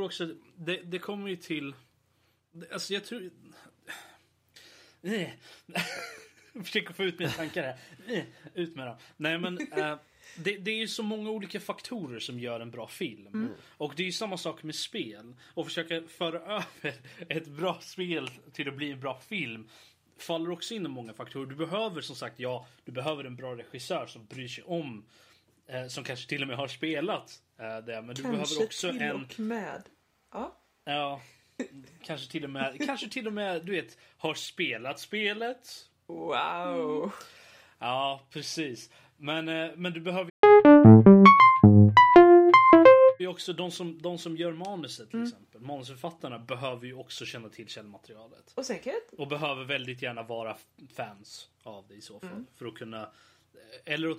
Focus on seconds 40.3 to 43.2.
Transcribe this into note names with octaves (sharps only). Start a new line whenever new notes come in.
G#4
D4
A2
G3
C#6
C6
G#2
B5
F4
C6
E4
C5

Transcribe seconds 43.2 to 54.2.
ju också, de som, de som gör manuset till exempel, manusförfattarna behöver ju också känna till källmaterialet. Och jag... Och behöver väldigt gärna vara fans av det i så fall. För att kunna, eller